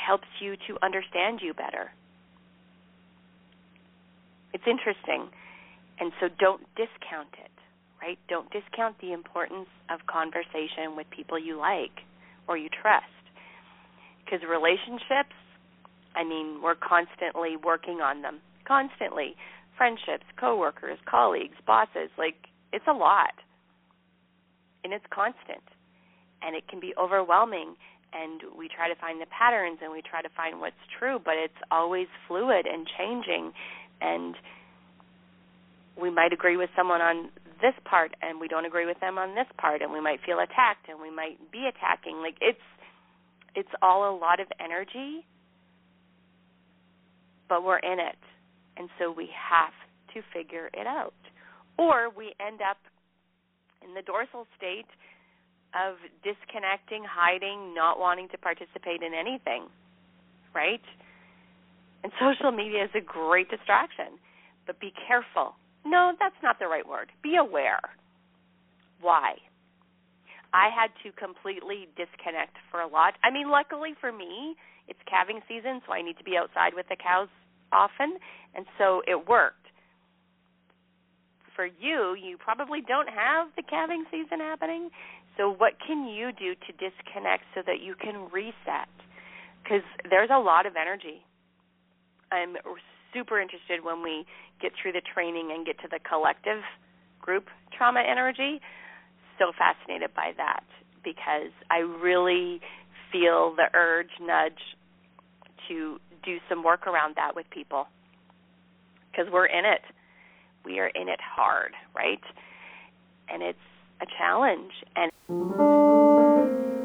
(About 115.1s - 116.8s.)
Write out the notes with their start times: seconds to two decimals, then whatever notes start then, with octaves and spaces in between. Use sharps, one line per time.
115.29 F3
115.40 F#3
115.49 G3
115.58 G#3 D4
115.87 A3
116.17 A#3
116.36 C4